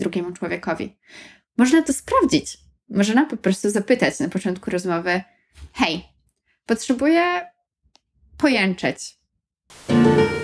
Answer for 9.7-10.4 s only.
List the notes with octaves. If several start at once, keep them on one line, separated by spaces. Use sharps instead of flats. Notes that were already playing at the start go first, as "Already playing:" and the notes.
F2 D3 F3 A#3
A4
A#4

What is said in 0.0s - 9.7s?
drugiemu człowiekowi. Można to sprawdzić. Można po prostu zapytać na początku rozmowy: Hej, potrzebuję pojęczeć.